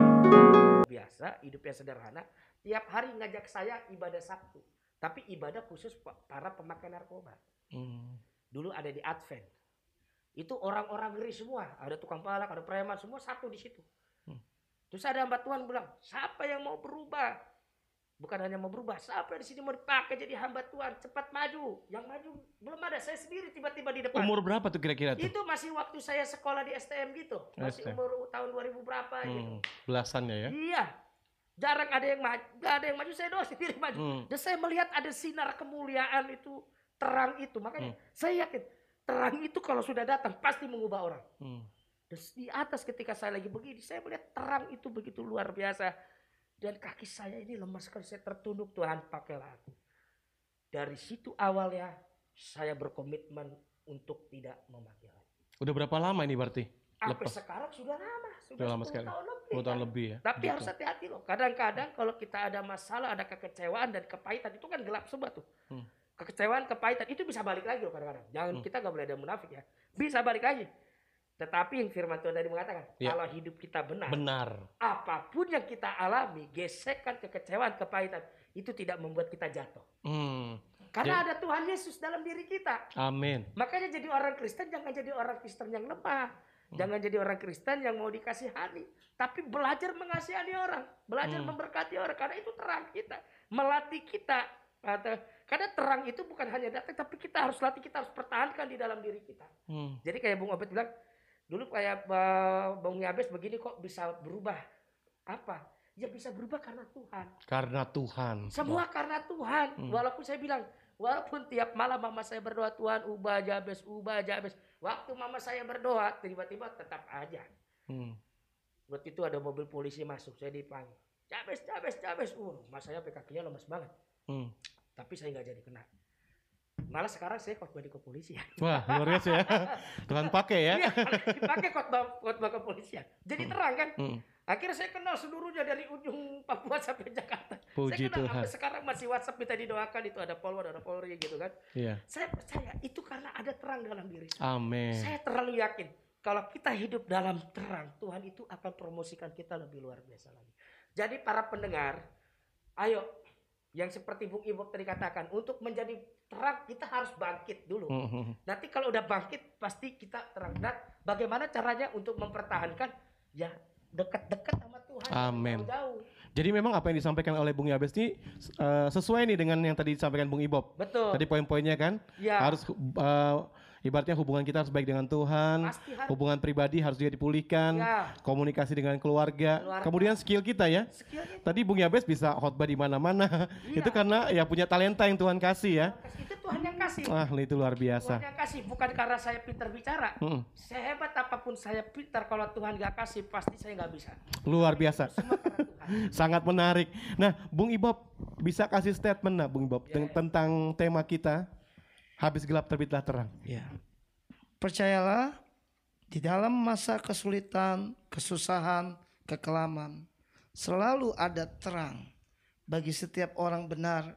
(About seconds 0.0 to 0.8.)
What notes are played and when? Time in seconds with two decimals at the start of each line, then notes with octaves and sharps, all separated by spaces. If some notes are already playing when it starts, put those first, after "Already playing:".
Already playing: G#2 D#3 A#3 C#4
0.24 F#4
0.31 B2 F#3 C#4 G#4
0.53 G#4